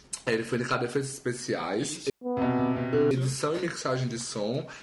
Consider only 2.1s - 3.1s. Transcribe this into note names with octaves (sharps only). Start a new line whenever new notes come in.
B3
C3
B2
C3
C3
D3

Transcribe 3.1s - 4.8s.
edição e mixagem de som.